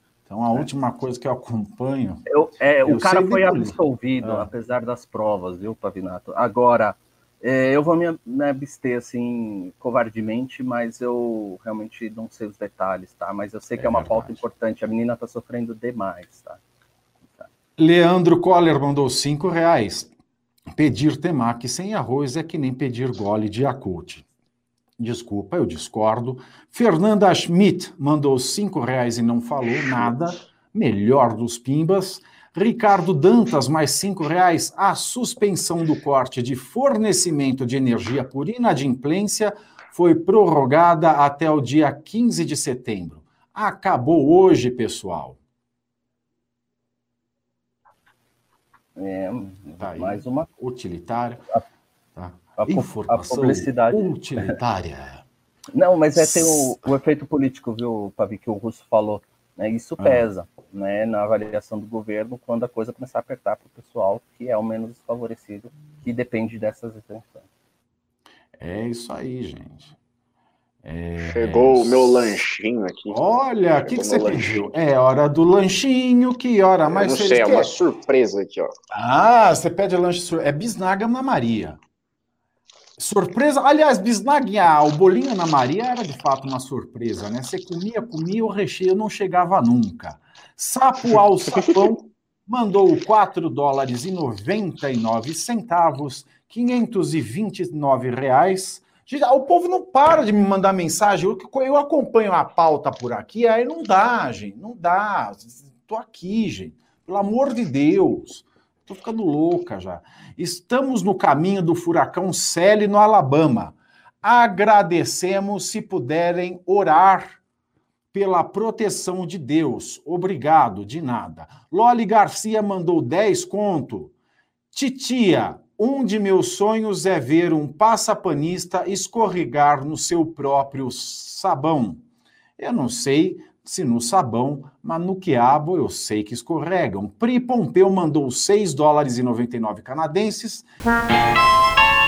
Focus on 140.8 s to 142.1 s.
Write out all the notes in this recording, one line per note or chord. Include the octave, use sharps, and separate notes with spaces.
A#3
A#2 D3 A#3 G#5
E5 C6
C#5 A5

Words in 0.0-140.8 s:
então a é. última coisa que eu acompanho. Eu, é, o cara foi absolvido, é. apesar das provas, viu, Pavinato? Agora, é, eu vou me, me abster, assim, covardemente, mas eu realmente não sei os detalhes, tá? Mas eu sei que é, é uma verdade. pauta importante. A menina está sofrendo demais, tá? tá? Leandro Coller mandou cinco reais. Pedir temaki sem arroz é que nem pedir gole de Yakult. Desculpa, eu discordo. Fernanda Schmidt mandou cinco reais e não falou nada. Melhor dos pimbas. Ricardo Dantas, mais cinco reais. A suspensão do corte de fornecimento de energia por inadimplência foi prorrogada até o dia 15 de setembro. Acabou hoje, pessoal. É, tá mais uma. Utilitária. Tá. A, Informação a publicidade. utilitária. Não, mas é tem o, o efeito político, viu, Pavi, que o Russo falou. Né? Isso ah. pesa né, na avaliação do governo quando a coisa começar a apertar para o pessoal que é o menos favorecido, que depende dessas isenções. É isso aí, gente. É... Chegou o meu lanchinho aqui. Olha, o que, que você lanchinho. pediu? É hora do lanchinho, que hora mais Eu não sei, é uma surpresa aqui, ó. Ah, você pede lanche, é bisnaga na Maria. Surpresa, aliás, bisnaguinha, o bolinho na Maria era de fato uma surpresa, né? Você comia, comia, o recheio não chegava nunca. Sapo ao sapão mandou 4 dólares e 99 centavos, 529 reais. O povo não para de me mandar mensagem. Eu acompanho a pauta por aqui, aí não dá, gente. Não dá. Tô aqui, gente. Pelo amor de Deus. Tô ficando louca já. Estamos no caminho do furacão Sally no Alabama. Agradecemos se puderem orar pela proteção de Deus. Obrigado, de nada. Loli Garcia mandou 10 conto. Titia, um de meus sonhos é ver um passapanista escorregar no seu próprio sabão. Eu não sei se no sabão, mas no quiabo eu sei que escorregam. Pri Pompeu mandou 6 dólares e 99 canadenses